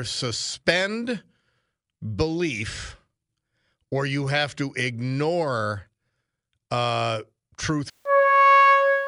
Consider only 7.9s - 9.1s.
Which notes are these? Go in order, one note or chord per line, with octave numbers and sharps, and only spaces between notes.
C#5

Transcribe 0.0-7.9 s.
suspend belief or you have to ignore uh, truth,